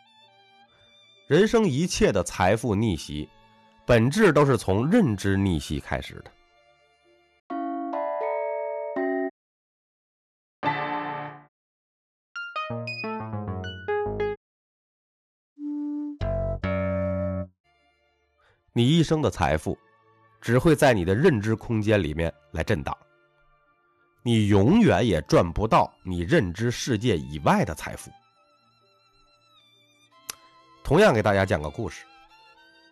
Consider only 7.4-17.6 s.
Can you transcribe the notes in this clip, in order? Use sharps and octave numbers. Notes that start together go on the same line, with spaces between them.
C#4 E4 F5 C#6
D5 E5 F#5 A5 B5 C6
A4 D5 E5 A#5 C#7
C#4 F#4 E5 G5 C6 A#6
A#1 D3 A5 B6
F6
D#5
A#2
D#7
A3
A2
G#2
F#2
F#6
G#4
G#1
G#4
D4
F#1 E5
F#2 D5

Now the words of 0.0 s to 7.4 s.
人生一切的财富逆袭，本质都是从认知逆袭开始的。